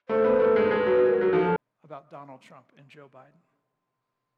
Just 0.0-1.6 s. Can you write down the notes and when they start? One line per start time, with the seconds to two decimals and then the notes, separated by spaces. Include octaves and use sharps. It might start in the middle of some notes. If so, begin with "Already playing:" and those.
0.09 A3 C5
0.24 B3
0.40 A3
0.56 G#3
0.71 G#3 C5
0.76 B4
0.86 F#3
1.03 B4
1.06 A#4
1.21 F#3
1.33 F3 A4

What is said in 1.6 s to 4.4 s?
about Donald Trump and Joe Biden.